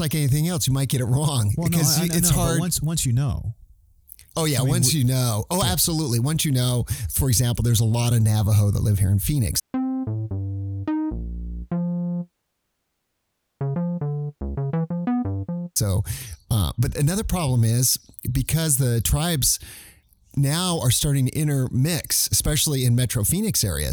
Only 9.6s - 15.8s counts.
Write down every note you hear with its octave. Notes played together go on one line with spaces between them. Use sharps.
C4
A2
G2
D#4
A#1
F3
C#3
F3
D3
C#2
C#3
E3
F3
B3
G2
F3